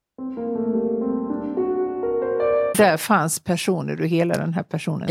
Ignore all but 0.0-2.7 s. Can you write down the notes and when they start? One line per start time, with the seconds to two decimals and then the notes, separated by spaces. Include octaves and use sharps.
0.18 C4
0.37 A#3
0.55 A3
0.74 G3
1.01 C4
1.30 D4
1.57 F#4
2.03 A#4
2.22 C5
2.40 D5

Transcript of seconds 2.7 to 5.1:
där fanns personer ur hela den här personens